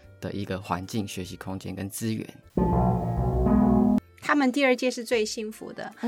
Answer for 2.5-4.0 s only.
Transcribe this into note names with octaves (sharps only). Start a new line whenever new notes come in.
B1 F3
B1
A#2
A#2
B1
B1
B1 G#3 B3
B1
A#2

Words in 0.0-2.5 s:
的一个环境、学习空间跟资源。